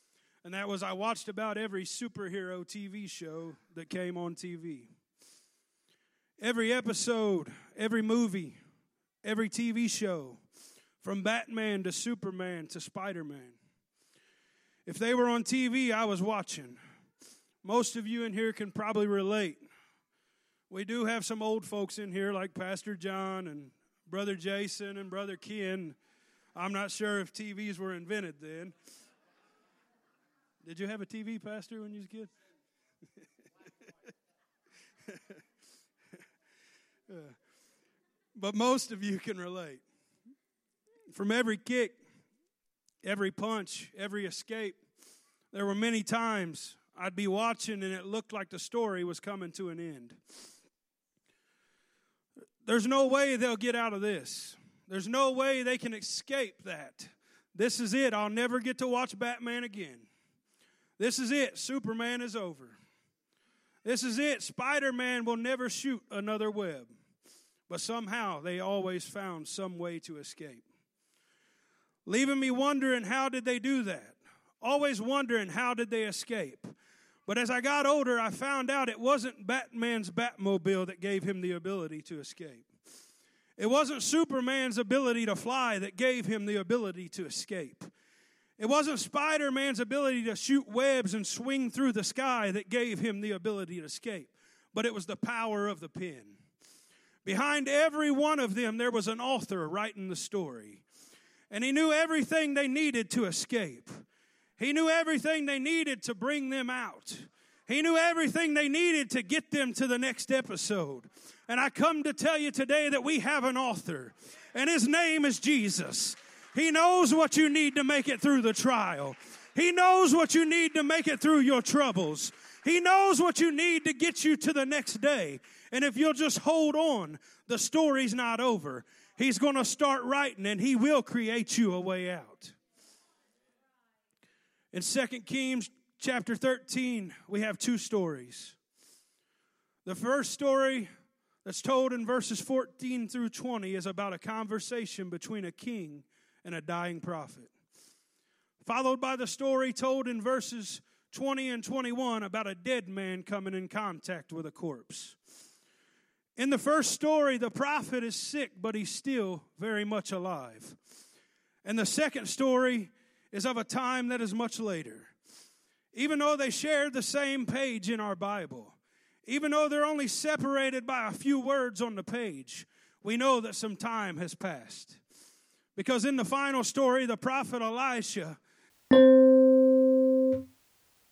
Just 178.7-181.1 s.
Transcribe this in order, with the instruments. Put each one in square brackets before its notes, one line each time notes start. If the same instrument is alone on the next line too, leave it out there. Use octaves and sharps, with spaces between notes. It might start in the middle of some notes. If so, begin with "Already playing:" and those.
[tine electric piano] C4 C5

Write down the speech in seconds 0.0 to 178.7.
And that was I watched about every superhero TV show that came on TV. Every episode, every movie, every TV show, from Batman to Superman to Spider Man. If they were on TV, I was watching. Most of you in here can probably relate. We do have some old folks in here like Pastor John and Brother Jason and Brother Ken. I'm not sure if TVs were invented then. Did you have a TV, Pastor, when you was a kid? Uh, but most of you can relate. From every kick, every punch, every escape. There were many times I'd be watching and it looked like the story was coming to an end. There's no way they'll get out of this. There's no way they can escape that. This is it. I'll never get to watch Batman again. This is it. Superman is over. This is it. Spider Man will never shoot another web. But somehow they always found some way to escape. Leaving me wondering how did they do that? Always wondering how did they escape? But as I got older, I found out it wasn't Batman's Batmobile that gave him the ability to escape. It wasn't Superman's ability to fly that gave him the ability to escape. It wasn't Spider Man's ability to shoot webs and swing through the sky that gave him the ability to escape, but it was the power of the pen. Behind every one of them, there was an author writing the story. And he knew everything they needed to escape. He knew everything they needed to bring them out. He knew everything they needed to get them to the next episode. And I come to tell you today that we have an author, and his name is Jesus. He knows what you need to make it through the trial. He knows what you need to make it through your troubles. He knows what you need to get you to the next day. And if you'll just hold on, the story's not over. He's going to start writing and he will create you a way out. In 2 Kings chapter 13, we have two stories. The first story that's told in verses 14 through 20 is about a conversation between a king and a dying prophet. Followed by the story told in verses 20 and 21 about a dead man coming in contact with a corpse. In the first story, the prophet is sick, but he's still very much alive. And the second story is of a time that is much later. Even though they share the same page in our Bible, even though they're only separated by a few words on the page, we know that some time has passed. Because in the final story, the prophet Elisha